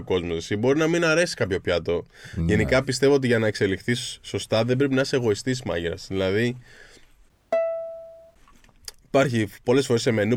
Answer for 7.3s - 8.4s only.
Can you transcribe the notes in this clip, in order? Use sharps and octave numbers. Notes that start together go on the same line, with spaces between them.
E5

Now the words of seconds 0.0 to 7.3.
ο κόσμος. Μπορεί να μην αρέσει κάποιο πιάτο. Ναι. Γενικά πιστεύω ότι για να εξελιχθείς σωστά δεν πρέπει να είσαι εγωιστής μάγειρας. Δηλαδή,